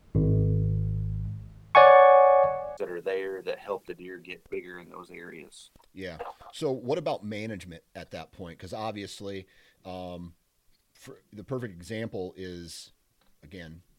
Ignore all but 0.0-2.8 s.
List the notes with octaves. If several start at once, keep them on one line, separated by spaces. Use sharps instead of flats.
G#1
C#5 D5 F#5 G#5 C#6